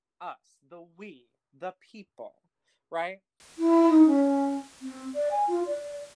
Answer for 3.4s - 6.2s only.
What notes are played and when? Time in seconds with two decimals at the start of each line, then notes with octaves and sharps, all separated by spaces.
3.58 E4
3.89 D#4
4.06 C#4
4.81 C4
5.14 D5
5.31 G#5
5.47 F4
5.66 D5